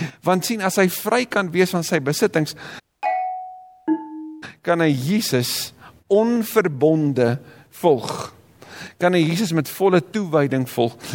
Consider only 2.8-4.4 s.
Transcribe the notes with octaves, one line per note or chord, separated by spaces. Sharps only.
E5 F#5 G#5
D#4